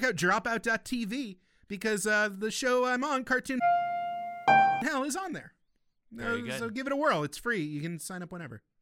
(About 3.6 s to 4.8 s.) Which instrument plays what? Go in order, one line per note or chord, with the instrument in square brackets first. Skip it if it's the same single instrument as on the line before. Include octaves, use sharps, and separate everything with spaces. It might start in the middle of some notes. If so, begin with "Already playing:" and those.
Already playing: [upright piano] F5
G5